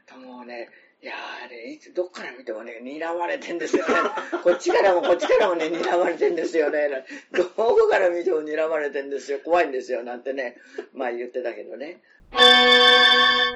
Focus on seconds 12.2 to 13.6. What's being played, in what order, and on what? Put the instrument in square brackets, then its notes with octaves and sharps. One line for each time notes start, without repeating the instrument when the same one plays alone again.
[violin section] B3 C#6 G6 A6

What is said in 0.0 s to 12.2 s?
もうね、いやーあれ、いつ、どっから見てもね、睨まれてんですよね。こっちからもこっちからもね、睨まれてんですよね。どこから見ても睨まれてんですよ。怖いんですよ。なんてね、まあ言ってたけどね。